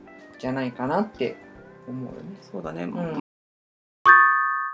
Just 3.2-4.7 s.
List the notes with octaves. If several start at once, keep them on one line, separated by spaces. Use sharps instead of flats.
C#6 D#6 G6 A6